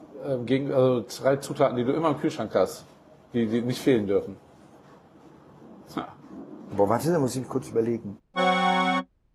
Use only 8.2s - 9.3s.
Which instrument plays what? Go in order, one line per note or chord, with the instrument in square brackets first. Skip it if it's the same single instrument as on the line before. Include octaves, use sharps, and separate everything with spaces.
[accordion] F#3 C4 F#5 C#6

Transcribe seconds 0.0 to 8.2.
ähm, gegen, also drei Zutaten, die du immer im Kühlschrank hast, die, die nicht fehlen dürfen? Boah, warte, da muss ich kurz überlegen.